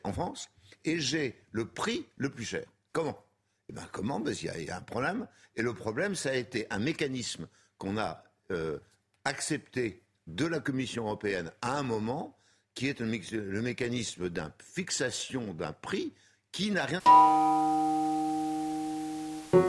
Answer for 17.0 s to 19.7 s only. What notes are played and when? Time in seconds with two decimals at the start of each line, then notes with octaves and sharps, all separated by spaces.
17.06 D#3 B5
19.53 F#3